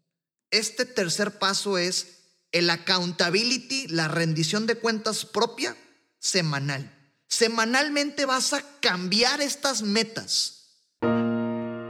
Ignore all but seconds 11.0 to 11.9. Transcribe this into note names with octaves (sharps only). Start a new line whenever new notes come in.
A#2 A#3 A#4 D#5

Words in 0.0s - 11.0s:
Este tercer paso es el accountability, la rendición de cuentas propia semanal. Semanalmente vas a cambiar estas metas.